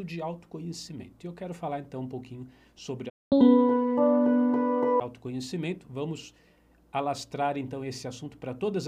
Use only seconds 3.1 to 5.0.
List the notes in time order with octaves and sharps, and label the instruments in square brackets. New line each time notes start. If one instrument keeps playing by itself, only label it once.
[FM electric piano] C#4
[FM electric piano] B3 [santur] B4
[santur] B4
D4
B4
B4
B4